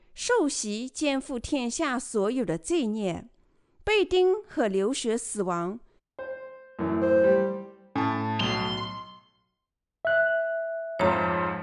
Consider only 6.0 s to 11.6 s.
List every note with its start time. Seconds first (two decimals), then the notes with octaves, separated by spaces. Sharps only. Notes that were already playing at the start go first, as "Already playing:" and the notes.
6.19 C5
6.79 F#2 A2 E3
7.02 C5
7.24 G3
7.95 A2 C#4 A5
8.40 B1 C6
10.05 E5 F#6
10.99 F2 G#2 F3 C#5 A#5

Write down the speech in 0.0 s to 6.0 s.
受洗肩负天下所有的罪孽，被钉和流血死亡，